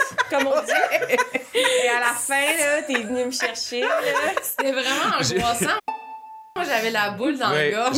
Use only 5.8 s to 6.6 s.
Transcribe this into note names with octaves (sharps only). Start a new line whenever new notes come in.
A5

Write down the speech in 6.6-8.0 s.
Moi, j'avais la boule dans Oui, le gorge.